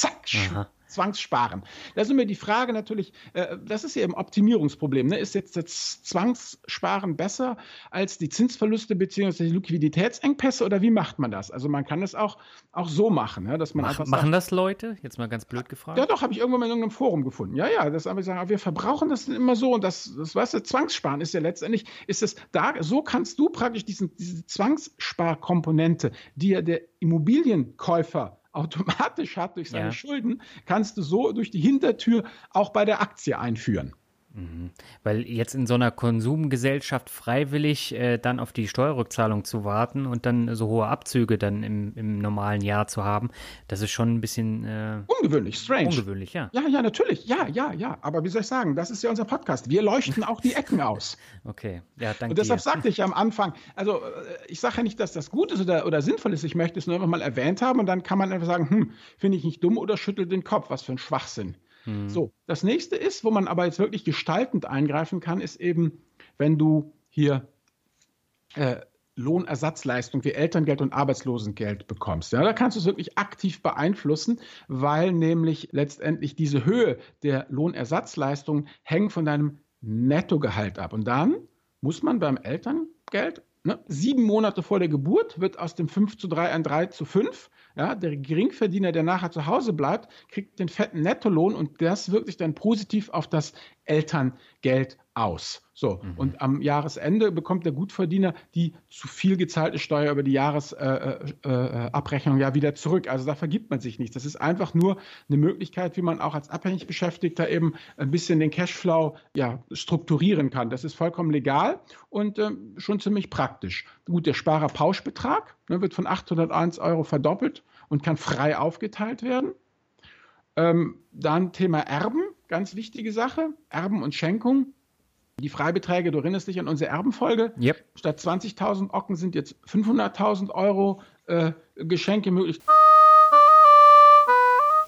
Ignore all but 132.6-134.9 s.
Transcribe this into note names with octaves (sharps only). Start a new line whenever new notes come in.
D#5
D5
D#5
D5
B4
D5
D#5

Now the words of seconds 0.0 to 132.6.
Zack, Aha. Zwangssparen. Da ist immer die Frage natürlich, äh, das ist ja ein Optimierungsproblem. Ne? Ist jetzt das Zwangssparen besser als die Zinsverluste bzw. die Liquiditätsengpässe oder wie macht man das? Also man kann es auch, auch so machen, ne? dass man Mach, Machen sagt, das Leute? Jetzt mal ganz blöd gefragt. Ja doch, habe ich irgendwann mal in irgendeinem Forum gefunden. Ja, ja, das aber sagen, wir verbrauchen das immer so und das, das weißt du, Zwangssparen ist ja letztendlich, ist es da, so kannst du praktisch diesen, diese Zwangssparkomponente, die ja der Immobilienkäufer automatisch hat durch seine ja. Schulden, kannst du so durch die Hintertür auch bei der Aktie einführen. Mhm. Weil jetzt in so einer Konsumgesellschaft freiwillig äh, dann auf die Steuerrückzahlung zu warten und dann so hohe Abzüge dann im, im normalen Jahr zu haben, das ist schon ein bisschen äh, ungewöhnlich, strange. Ungewöhnlich, ja. Ja, ja, natürlich. Ja, ja, ja. Aber wie soll ich sagen, das ist ja unser Podcast. Wir leuchten auch die Ecken aus. Okay, ja, danke. Und deshalb dir. sagte ich am Anfang, also äh, ich sage ja nicht, dass das gut ist oder, oder sinnvoll ist. Ich möchte es nur einfach mal erwähnt haben und dann kann man einfach sagen, hm, finde ich nicht dumm oder schüttelt den Kopf. Was für ein Schwachsinn. Mhm. So, das nächste ist, wo man aber jetzt wirklich gestaltend eingreifen kann, ist eben, wenn du hier äh, Lohnersatzleistung wie Elterngeld und Arbeitslosengeld bekommst. Ja, da kannst du es wirklich aktiv beeinflussen, weil nämlich letztendlich diese Höhe der Lohnersatzleistung hängt von deinem Nettogehalt ab. Und dann muss man beim Elterngeld Ne? Sieben Monate vor der Geburt wird aus dem 5 zu 3 ein 3 zu 5. Ja, der Geringverdiener, der nachher zu Hause bleibt, kriegt den fetten Nettolohn und das wirkt sich dann positiv auf das Elterngeld aus. So, mhm. und am Jahresende bekommt der Gutverdiener die zu viel gezahlte Steuer über die Jahresabrechnung äh, äh, ja wieder zurück. Also da vergibt man sich nichts. Das ist einfach nur eine Möglichkeit, wie man auch als abhängig Beschäftigter eben ein bisschen den Cashflow ja, strukturieren kann. Das ist vollkommen legal und äh, schon ziemlich praktisch. Gut, der Sparerpauschbetrag ne, wird von 801 Euro verdoppelt und kann frei aufgeteilt werden. Ähm, dann Thema Erben, ganz wichtige Sache. Erben und Schenkung die Freibeträge, du erinnerst dich an unsere Erbenfolge. Yep. Statt 20.000 Ocken sind jetzt 500.000 Euro äh, Geschenke möglich.